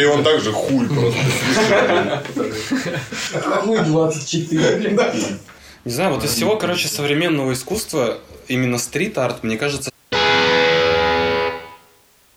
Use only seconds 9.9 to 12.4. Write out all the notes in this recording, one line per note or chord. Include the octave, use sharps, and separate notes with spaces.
G#4 B4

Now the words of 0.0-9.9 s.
он также хуй просто. Мы 24. Не знаю, вот из всего, короче, современного искусства именно стрит-арт, мне кажется,